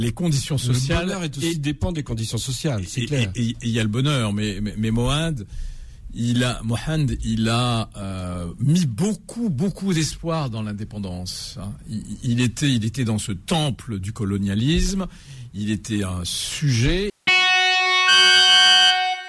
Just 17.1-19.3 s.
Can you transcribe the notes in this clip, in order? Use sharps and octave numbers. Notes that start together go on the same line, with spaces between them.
F#4
F#6 G6